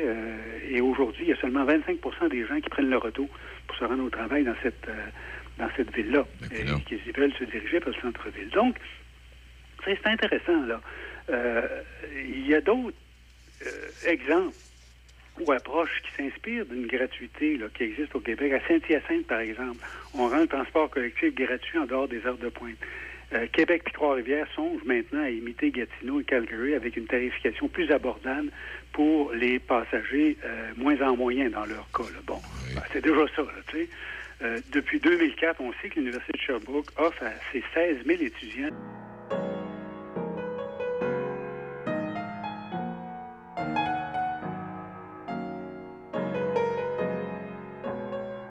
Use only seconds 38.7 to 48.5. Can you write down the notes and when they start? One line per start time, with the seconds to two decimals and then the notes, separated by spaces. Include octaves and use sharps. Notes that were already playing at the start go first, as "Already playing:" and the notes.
Already playing: A#1 A#2 G#3 B3 D#4
39.30 F#2 D#3 G#3 B3 D#4 C#5
40.16 F#1 F2 F3 G#3 D#4 A#4
40.37 B4
40.58 C#5
40.80 B4
41.01 C#2 C#3 F#3 B3 B4
41.86 A#1 G#2 D#3 D#5
42.15 F5
42.44 G#5
42.72 F2 F3 A#3 F#5
43.57 F1 D#2 D#3 A#3 F5
43.76 G#5
43.86 F#5
44.14 F#5
44.42 G#1 F#2 D#3
45.28 F#2 D#3 F#3 A#3 C#4 F5
46.13 F#1 F#2 C#3 G#3 D#4 C#5
46.34 B4
46.56 A#4
46.77 B4
46.98 F#2 C#3 F3 G#3 B3 D#5
47.84 C#2 B2 G#3 B3 C#5
48.12 C#5